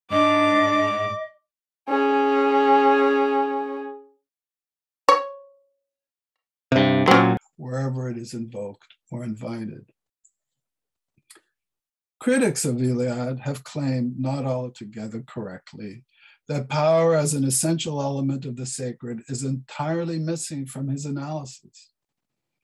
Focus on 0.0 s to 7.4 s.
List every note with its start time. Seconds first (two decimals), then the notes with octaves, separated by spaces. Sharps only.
0.11 G#2 D4 D#5 D6
1.89 C#4 G#4
5.09 C#5
6.72 G2 C3
7.08 A#2 F#3 C4 C#4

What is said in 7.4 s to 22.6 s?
wherever it is invoked or invited. Critics of Eliade have claimed, not altogether correctly, that power as an essential element of the sacred is entirely missing from his analysis.